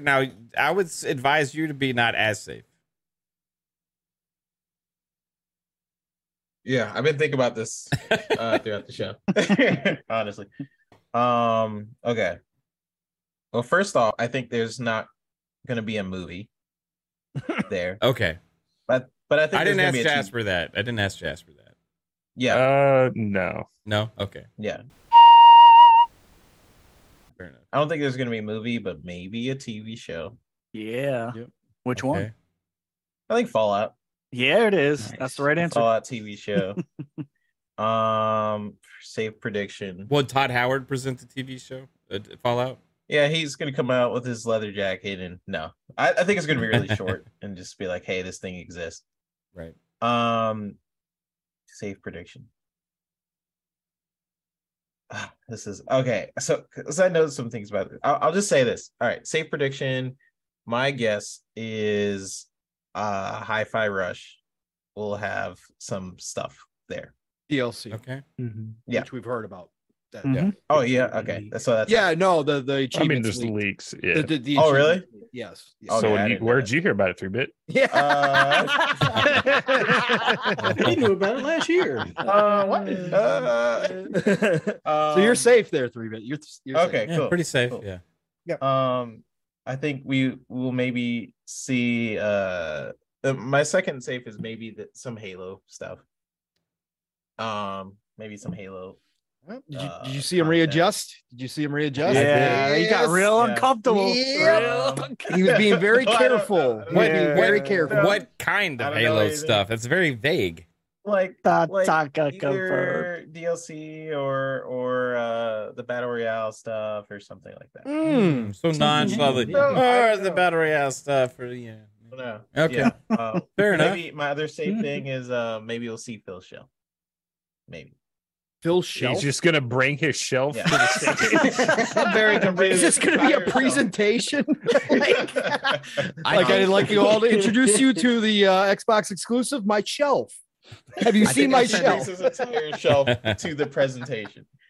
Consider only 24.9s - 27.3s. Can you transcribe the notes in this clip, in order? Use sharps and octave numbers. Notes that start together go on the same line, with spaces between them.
A#5